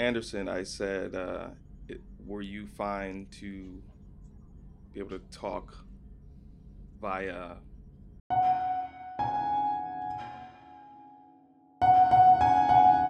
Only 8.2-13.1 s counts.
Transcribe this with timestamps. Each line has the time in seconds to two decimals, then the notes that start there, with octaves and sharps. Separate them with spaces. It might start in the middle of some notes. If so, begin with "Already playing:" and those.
8.30 F#5
9.19 G#5
11.82 F#5
12.11 F#5
12.41 G#5
12.69 F#5